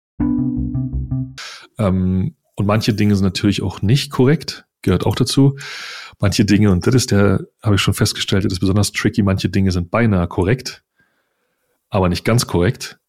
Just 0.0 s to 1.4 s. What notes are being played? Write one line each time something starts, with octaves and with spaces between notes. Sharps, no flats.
C2 B3 D4
C3
C2
C3
C2
C3